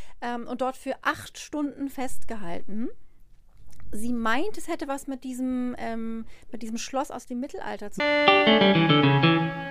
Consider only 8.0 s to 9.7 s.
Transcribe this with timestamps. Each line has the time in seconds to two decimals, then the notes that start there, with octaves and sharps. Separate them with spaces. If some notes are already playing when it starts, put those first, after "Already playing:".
Already playing: D4
8.28 G4
8.47 A3 C#4
8.61 G3
8.75 E3
8.90 D3
9.03 C#3
9.23 E3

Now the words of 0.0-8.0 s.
ähm, und dort für acht Stunden festgehalten. Sie meint, es hätte was mit diesem, ähm, mit diesem Schloss aus dem Mittelalter zu